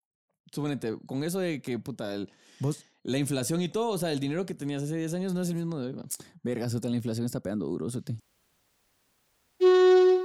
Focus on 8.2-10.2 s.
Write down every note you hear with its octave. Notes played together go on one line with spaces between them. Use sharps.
F#4